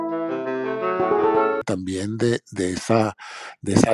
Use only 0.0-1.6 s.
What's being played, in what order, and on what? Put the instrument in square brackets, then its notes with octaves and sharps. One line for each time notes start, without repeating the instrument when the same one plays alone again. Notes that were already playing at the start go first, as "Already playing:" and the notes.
Already playing: [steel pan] E4
[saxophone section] E3
C3
C3
A3
F#3
[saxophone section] A2 [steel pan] F#4
[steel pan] G#4
[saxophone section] A2
[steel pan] A4
[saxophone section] C#4 [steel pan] A4